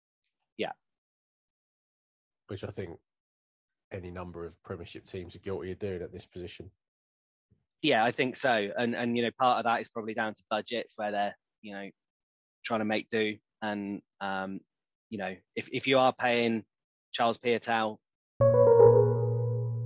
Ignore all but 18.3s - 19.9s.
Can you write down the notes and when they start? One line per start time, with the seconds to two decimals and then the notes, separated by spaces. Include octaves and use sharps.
18.40 A#2 C#5
18.54 B4
18.67 A#4
18.79 G#4 B4
18.86 A#2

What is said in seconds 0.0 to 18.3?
Yeah. Which I think any number of Premiership teams are guilty of doing at this position. yeah, I think so. And and you know, part of that is probably down to budgets where they're, you know, trying to make do. And um, you know, if if you are paying Charles Piutau,